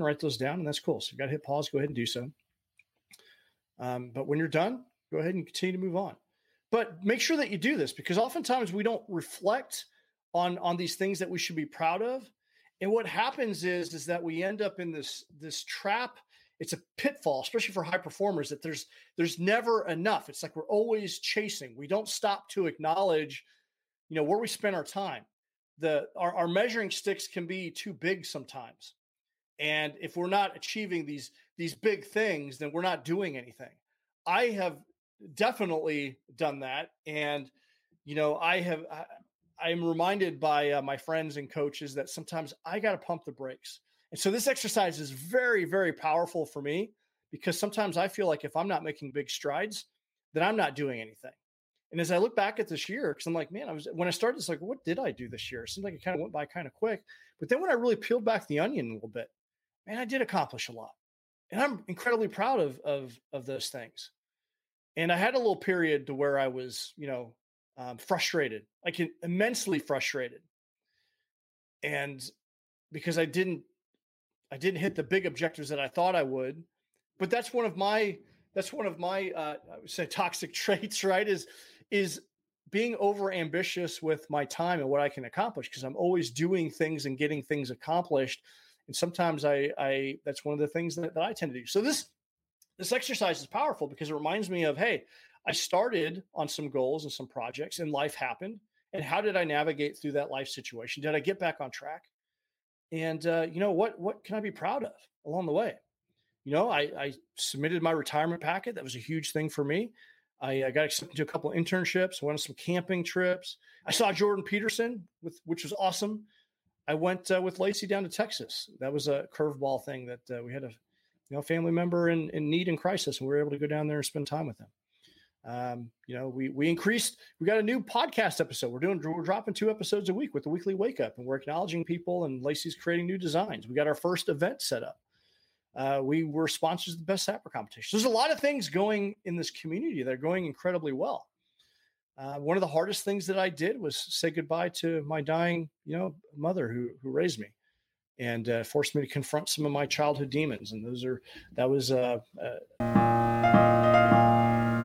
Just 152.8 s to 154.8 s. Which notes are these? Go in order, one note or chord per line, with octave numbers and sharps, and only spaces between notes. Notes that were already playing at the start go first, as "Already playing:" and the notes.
Already playing: A#2 D#5
A#2
F5
A#2 D#5
D#5
F5
D#5
A#2